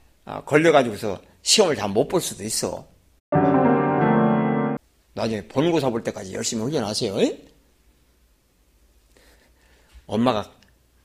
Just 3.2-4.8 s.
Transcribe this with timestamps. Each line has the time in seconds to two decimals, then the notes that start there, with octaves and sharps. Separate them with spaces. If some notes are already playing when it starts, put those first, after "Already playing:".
3.32 F#2 D3 G3 D4
3.43 C#4
3.54 C4
3.65 A#3
3.98 D3 F3 A3